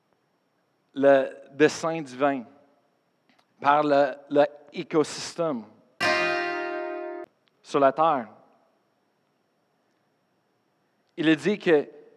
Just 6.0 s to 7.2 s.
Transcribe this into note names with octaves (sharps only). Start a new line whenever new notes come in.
D#4 F4 G4